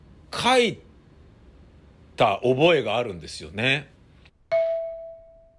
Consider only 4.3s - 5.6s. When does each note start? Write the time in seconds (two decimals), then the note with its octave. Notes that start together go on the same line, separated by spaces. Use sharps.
4.52 E5